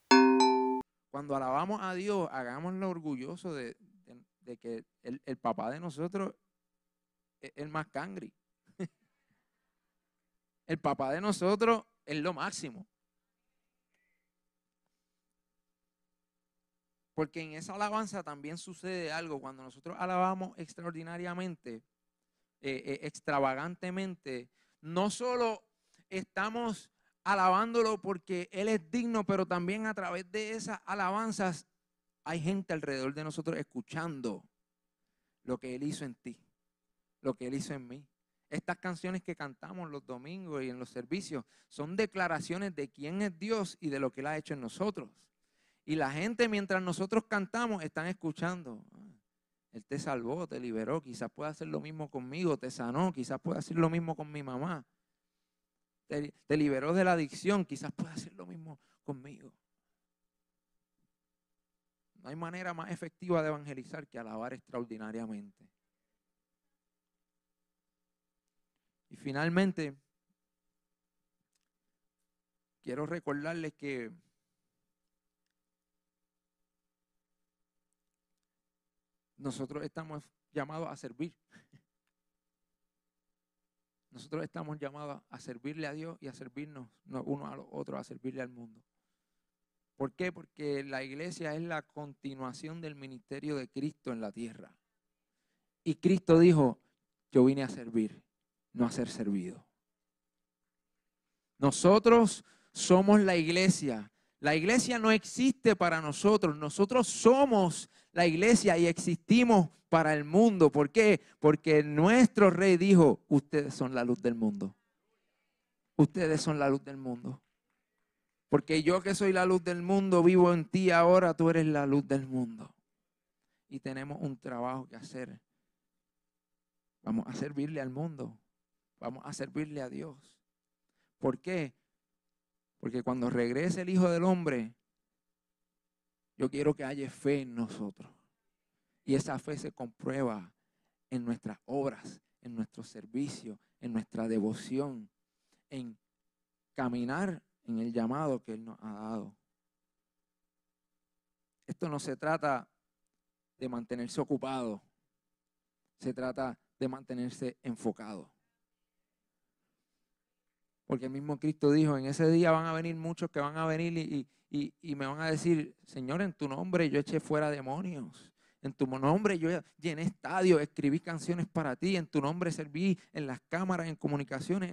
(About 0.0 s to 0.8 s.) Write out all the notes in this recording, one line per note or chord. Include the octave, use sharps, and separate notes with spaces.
C4 G4 A#5
A5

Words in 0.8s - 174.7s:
Cuando alabamos a Dios, hagámoslo orgulloso de, que el, papá de nosotros es el más cangri. el papá de nosotros es lo máximo. Porque en esa alabanza también sucede algo. Cuando nosotros alabamos extraordinariamente, eh, eh, extravagantemente, no solo estamos alabándolo porque Él es digno, pero también a través de esas alabanzas hay gente alrededor de nosotros escuchando lo que Él hizo en ti, lo que Él hizo en mí. Estas canciones que cantamos los domingos y en los servicios son declaraciones de quién es Dios y de lo que Él ha hecho en nosotros. Y la gente mientras nosotros cantamos están escuchando. Ah, él te salvó, te liberó, quizás pueda hacer lo mismo conmigo, te sanó, quizás pueda hacer lo mismo con mi mamá. Te, te liberó de la adicción, quizás pueda hacer lo mismo conmigo. No hay manera más efectiva de evangelizar que alabar extraordinariamente. Y finalmente, quiero recordarles que nosotros estamos llamados a servir. Nosotros estamos llamados a servirle a Dios y a servirnos uno a los otros, a servirle al mundo. ¿Por qué? Porque la iglesia es la continuación del ministerio de Cristo en la tierra. Y Cristo dijo, yo vine a servir, no a ser servido. Nosotros somos la iglesia. La iglesia no existe para nosotros. Nosotros somos la iglesia y existimos para el mundo. ¿Por qué? Porque nuestro rey dijo, ustedes son la luz del mundo. Ustedes son la luz del mundo. Porque yo que soy la luz del mundo, vivo en ti ahora, tú eres la luz del mundo. Y tenemos un trabajo que hacer. Vamos a servirle al mundo. Vamos a servirle a Dios. ¿Por qué? Porque cuando regrese el Hijo del Hombre, yo quiero que haya fe en nosotros. Y esa fe se comprueba en nuestras obras, en nuestro servicio, en nuestra devoción, en caminar en el llamado que Él nos ha dado. Esto no se trata de mantenerse ocupado, se trata de mantenerse enfocado. Porque el mismo Cristo dijo, en ese día van a venir muchos que van a venir y, y, me van a decir, Señor, en tu nombre yo eché fuera demonios. En tu nombre yo llené estadios, escribí canciones para ti. En tu nombre serví en las cámaras, en comunicaciones.